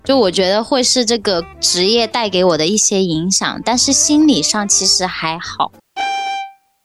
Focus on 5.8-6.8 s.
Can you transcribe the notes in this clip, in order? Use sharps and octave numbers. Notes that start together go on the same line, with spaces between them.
G5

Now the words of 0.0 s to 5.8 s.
就我觉得会是这个职业带给我的一些影响，但是心理上其实还好。